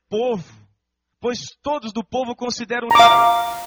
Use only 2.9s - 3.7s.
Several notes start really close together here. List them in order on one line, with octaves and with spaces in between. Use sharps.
A#5 D6 F5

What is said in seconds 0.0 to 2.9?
povo, pois todos do povo consideram